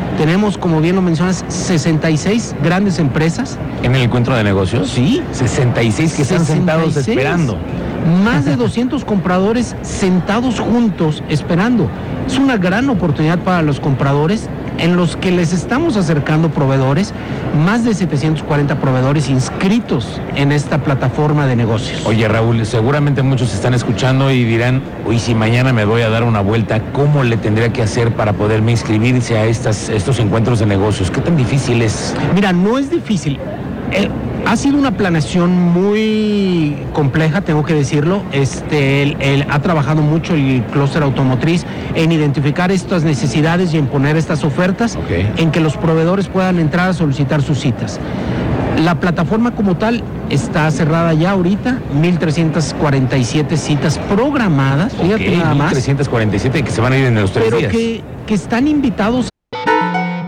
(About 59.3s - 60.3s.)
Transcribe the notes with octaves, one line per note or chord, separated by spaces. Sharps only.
B4 A5
D#4 A4 B4 A#5
F3
F#5